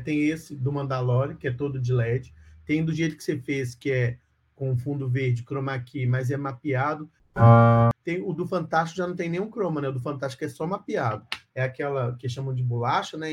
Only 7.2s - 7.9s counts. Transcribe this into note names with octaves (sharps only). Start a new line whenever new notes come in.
A#2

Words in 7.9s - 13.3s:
Tem o do Fantástico já não tem nenhum chroma, né? O do Fantástico é só mapeado. É aquela que chamam de bolacha, né?